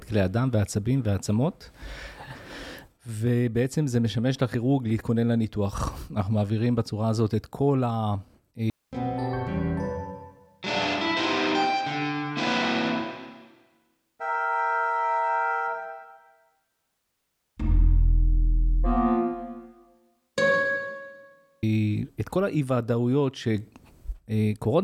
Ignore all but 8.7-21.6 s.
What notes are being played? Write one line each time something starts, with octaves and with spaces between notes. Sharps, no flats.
B2 B3 C4
G4 A5
G1 C#6 G6
E2 C3 G3 C#4
F#2 B4 A5
F#3 G#3 D4
E4
B3 D#4 G4 C5
G5
D3
A#3 C4 E4 F#4 B4 C#5
A#4 E5 G5
E1 D#4
F3 A#3 B3
C#5